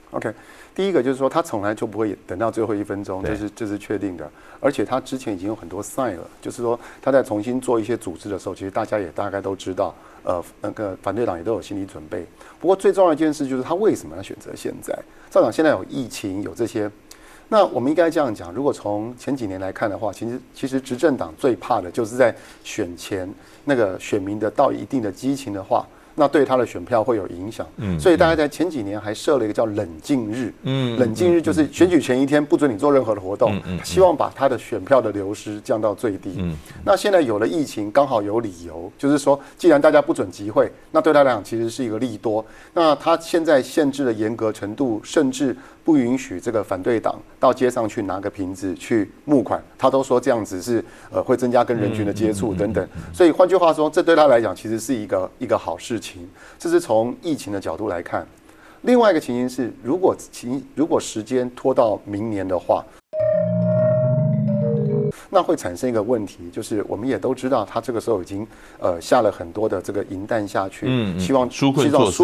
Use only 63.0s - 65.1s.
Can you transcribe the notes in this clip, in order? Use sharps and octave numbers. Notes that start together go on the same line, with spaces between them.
D#5
A#2 D5
F3
F3
C3 D#5
D5
A#3 D#5
C3
D#3
G#3
G#3
D3 D5
D3 A#4
D3 G#4
A#3 A#4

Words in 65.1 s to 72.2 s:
那会产生一个问题，就是我们也都知道，他这个时候已经呃下了很多的这个银弹下去，嗯希望纾困措施。